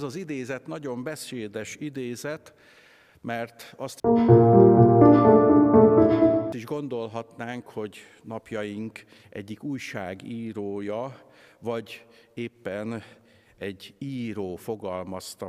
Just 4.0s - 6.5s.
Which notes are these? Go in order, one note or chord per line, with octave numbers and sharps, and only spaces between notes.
A#3
A#2
G3
A#2
D4
A3
D4
A3
E4
E4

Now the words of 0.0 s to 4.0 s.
az idézet nagyon beszédes idézet, mert azt